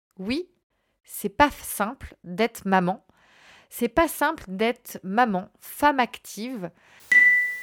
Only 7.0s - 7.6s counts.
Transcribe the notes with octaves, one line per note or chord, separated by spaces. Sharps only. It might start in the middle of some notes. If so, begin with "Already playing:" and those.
B6